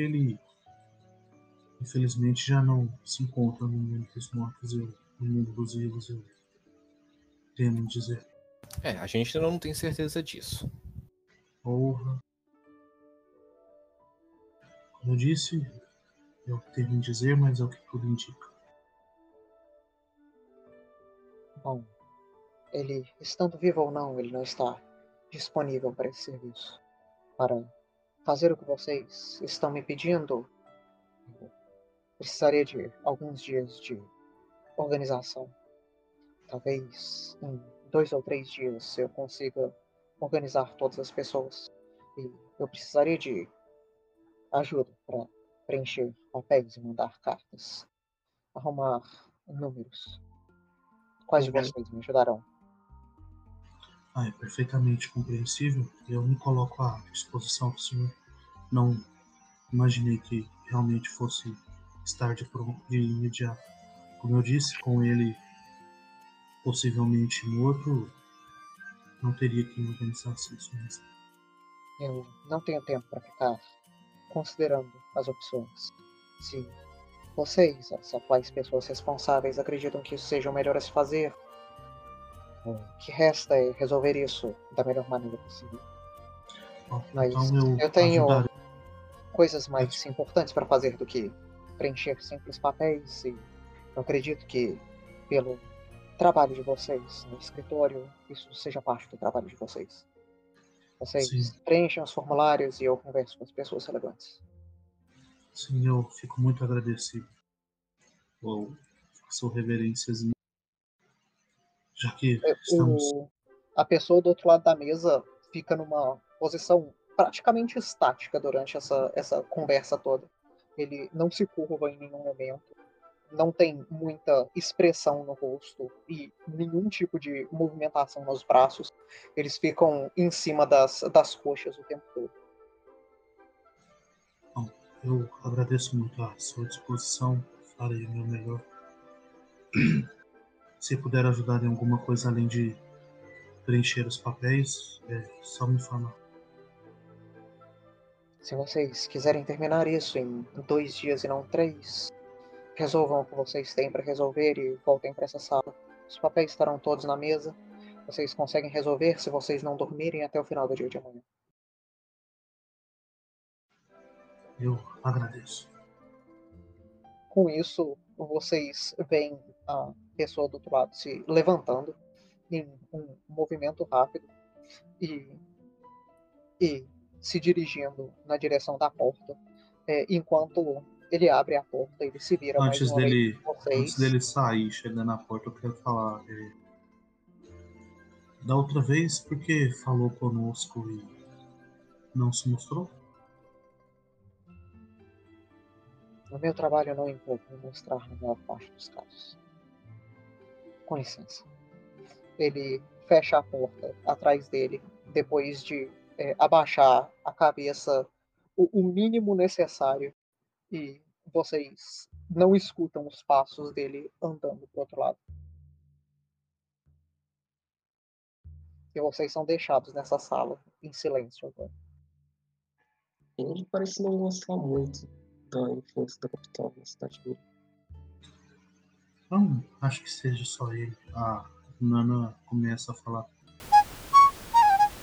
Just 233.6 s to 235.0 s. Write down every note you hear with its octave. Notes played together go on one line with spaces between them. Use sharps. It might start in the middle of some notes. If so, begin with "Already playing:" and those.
G#5
C#6
A#5
G#5
G5
G#5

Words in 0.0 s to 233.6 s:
ele infelizmente já não se encontra no mundo dos mortos, eu, no mundo dos vivos, eu temo dizer. É, a gente ainda não tem certeza disso. Porra. Como eu disse, é o que temo dizer, mas é o que tudo indica. Bom, ele, estando vivo ou não, ele não está disponível para esse serviço. Para fazer o que vocês estão me pedindo, precisaria de alguns dias de organização. Talvez em dois ou três dias eu consiga organizar todas as pessoas. E eu precisaria de ajuda para preencher papéis e mandar cartas, arrumar números. Quais de vocês me ajudarão? Ah, é perfeitamente compreensível. Eu me coloco à disposição do senhor. Não imaginei que realmente fosse estar de, de imediato. Como eu disse, com ele possivelmente morto, não teria que organizar isso mesmo. Eu não tenho tempo para ficar considerando as opções. Se vocês, as atuais pessoas responsáveis, acreditam que isso seja o melhor a se fazer, o que resta é resolver isso da melhor maneira possível. Bom, Mas então eu, eu tenho ajudarei. coisas mais importantes para fazer do que preencher simples papéis e eu acredito que pelo trabalho de vocês no escritório isso seja parte do trabalho de vocês. Vocês Sim. preenchem os formulários e eu converso com as pessoas relevantes. Sim, eu fico muito agradecido. Ou sou reverências. Já que estamos. O- a pessoa do outro lado da mesa fica numa posição praticamente estática durante essa, essa conversa toda. Ele não se curva em nenhum momento, não tem muita expressão no rosto e nenhum tipo de movimentação nos braços. Eles ficam em cima das, das coxas o tempo todo. Eu agradeço muito a sua disposição, farei o meu melhor. Se puder ajudar em alguma coisa além de preencher os papéis, é só me falar. Se vocês quiserem terminar isso em dois dias e não três, resolvam o que vocês têm para resolver e voltem para essa sala. Os papéis estarão todos na mesa. Vocês conseguem resolver se vocês não dormirem até o final do dia de amanhã. Eu agradeço. Com isso, vocês veem a pessoa do outro lado se levantando em um movimento rápido e, e se dirigindo na direção da porta. É, enquanto ele abre a porta, ele se vira mais Antes vez dele, antes dele sair, chegando na porta, eu quero falar. é, da outra vez, porque falou conosco e não se mostrou? No meu trabalho não envolve me mostrar na maior parte dos casos. Com licença. Ele fecha a porta atrás dele, depois de é, abaixar a cabeça o, o mínimo necessário e vocês não escutam os passos dele andando pro outro lado. E vocês são deixados nessa sala, em silêncio agora. Ele parece não gostar muito da influência da capital na cidade dele. Não, acho que seja só ele. A Nana começa a falar.